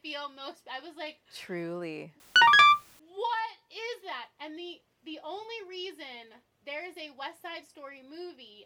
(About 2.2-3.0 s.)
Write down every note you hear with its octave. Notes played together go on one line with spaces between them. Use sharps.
F#6
A#5
D6
G#6
D6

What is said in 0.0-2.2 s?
feel most. I was like, Truly.